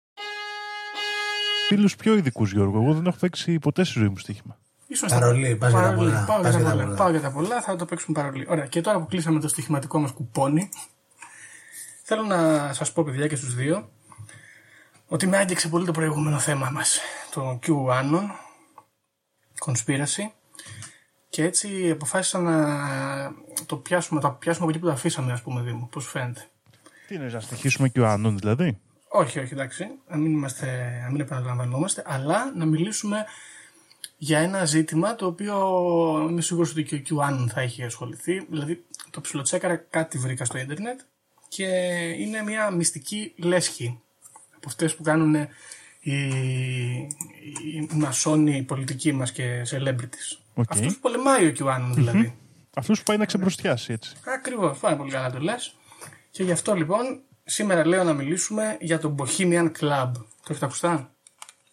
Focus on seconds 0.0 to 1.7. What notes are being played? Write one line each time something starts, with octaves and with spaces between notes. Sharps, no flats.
G#4
G#4